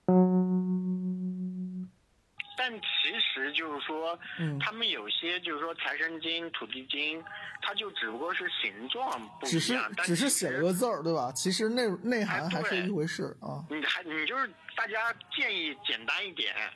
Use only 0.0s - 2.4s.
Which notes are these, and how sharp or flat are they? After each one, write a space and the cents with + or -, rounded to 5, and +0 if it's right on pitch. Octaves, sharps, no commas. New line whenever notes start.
F#3 -15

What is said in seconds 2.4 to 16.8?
但其实就是说，嗯他们有些就是说财神金、土地金，它就只不过是形状不一样，但只是写了个字儿，对吧？其实内内涵哎还是一回事啊。你还你就是大家建议简单一点，